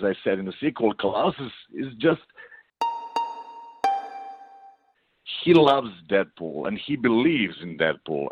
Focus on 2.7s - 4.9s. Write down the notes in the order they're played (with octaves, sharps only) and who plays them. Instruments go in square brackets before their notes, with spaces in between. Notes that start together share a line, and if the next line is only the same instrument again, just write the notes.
[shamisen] A#5
A#5
G5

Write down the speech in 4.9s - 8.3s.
he loves deadpool and he believes in deadpool